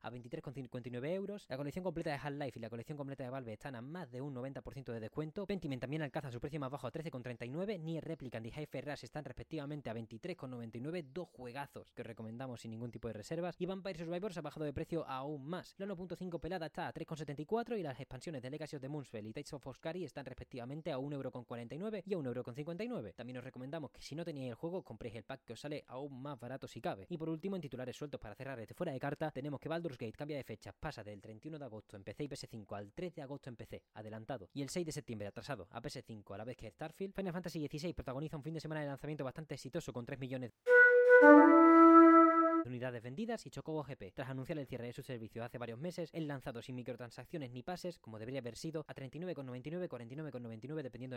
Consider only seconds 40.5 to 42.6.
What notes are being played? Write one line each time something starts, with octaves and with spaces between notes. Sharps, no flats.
B4
B4
D4
E4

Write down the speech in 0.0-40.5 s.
a 23,59 euros, la colección completa de Half-Life y la colección completa de Valve están a más de un 90% de descuento, Pentiment también alcanza su precio más bajo a 13,39, Nier Replicant y Hi-Fi Rush están respectivamente a 23,99, dos juegazos que os recomendamos sin ningún tipo de reservas, Vampire Survivors ha bajado de precio aún más, la 1.5 pelada está a 3,74 y las expansiones de Legacy of the Moonspell y Tides of Oscari están respectivamente a 1,49€ y a 1,59€. También os recomendamos que si no teníais el juego, compréis el pack que os sale aún más barato si cabe. Y por último, en titulares sueltos para cerrar este fuera de carta, tenemos que Baldur's Gate cambia de fecha, pasa del 31 de agosto en PC y PS5 al 3 de agosto en PC, adelantado, y el 6 de septiembre atrasado a PS5 a la vez que Starfield. Final Fantasy XVI protagoniza un fin de semana de lanzamiento bastante exitoso con 3 millones